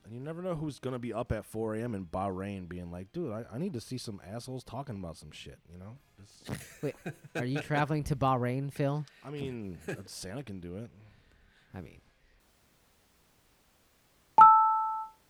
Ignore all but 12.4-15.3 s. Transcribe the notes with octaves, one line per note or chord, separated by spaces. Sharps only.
A5 E6